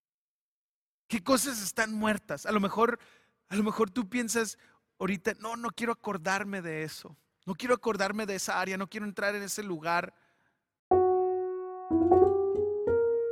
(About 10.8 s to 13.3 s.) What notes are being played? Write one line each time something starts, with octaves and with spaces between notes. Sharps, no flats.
F#4
E4
F4
F#4
G4
G#4
A#4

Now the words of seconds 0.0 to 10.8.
¿Qué cosas están muertas? A lo mejor, a lo mejor tú piensas ahorita, no, no quiero acordarme de eso. No quiero acordarme de esa área, no quiero entrar en ese lugar.